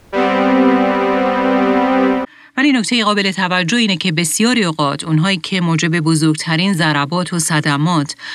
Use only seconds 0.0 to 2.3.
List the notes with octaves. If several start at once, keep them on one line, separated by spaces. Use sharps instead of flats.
G3 B3 C4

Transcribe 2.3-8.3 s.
ولی نکته قابل توجه اینه که بسیاری اوقات اونهایی که موجب بزرگترین ضربات و صدمات